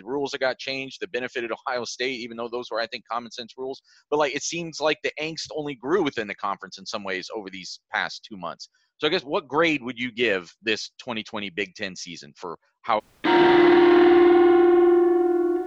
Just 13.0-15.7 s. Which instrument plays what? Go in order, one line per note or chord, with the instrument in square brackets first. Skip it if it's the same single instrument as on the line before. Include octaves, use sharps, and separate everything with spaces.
[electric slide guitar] D#4 F4 F#4 A#5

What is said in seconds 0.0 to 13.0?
rules that got changed that benefited Ohio State, even though those were I think common sense rules. But like it seems like the angst only grew within the conference in some ways over these past two months. So I guess what grade would you give this 2020 Big Ten season for how